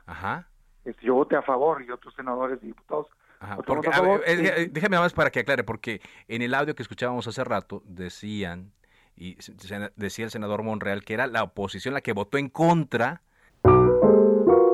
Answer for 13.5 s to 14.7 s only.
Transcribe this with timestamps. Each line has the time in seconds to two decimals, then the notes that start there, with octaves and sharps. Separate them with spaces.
13.65 B1 D6
13.86 B4
14.02 G#3 A#3 G4 A4 C5
14.47 F4 F#4 A#4 B4 F5 C#6